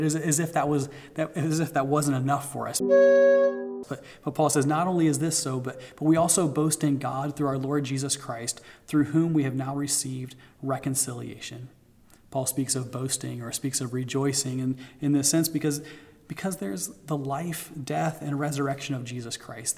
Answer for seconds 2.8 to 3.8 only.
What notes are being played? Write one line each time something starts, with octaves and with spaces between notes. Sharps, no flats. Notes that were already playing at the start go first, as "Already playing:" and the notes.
Already playing: G3 B3
C#5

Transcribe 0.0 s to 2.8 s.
As, as if that was that, as if that wasn't enough for us.